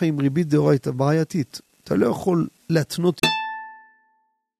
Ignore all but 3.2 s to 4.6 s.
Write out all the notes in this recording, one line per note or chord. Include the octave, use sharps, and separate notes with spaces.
A5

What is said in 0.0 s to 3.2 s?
עם ריבית דאורייתא בעייתית, אתה לא יכול להתנות